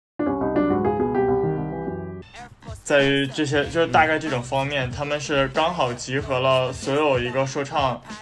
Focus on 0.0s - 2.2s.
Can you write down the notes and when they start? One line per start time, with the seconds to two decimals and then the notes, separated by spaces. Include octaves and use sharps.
0.19 D4
0.26 C2 C#4
0.41 C2 D#4
0.55 F#3 D4
0.70 G#2 F#4
0.85 C#2 G#4
0.99 B2 G#4
1.15 C2 G4
1.28 C2
1.43 D#3
1.57 C2
1.72 E3
1.87 F#2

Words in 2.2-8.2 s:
在于这些，就是大概这种方面，他们是刚好集合了所有一个说唱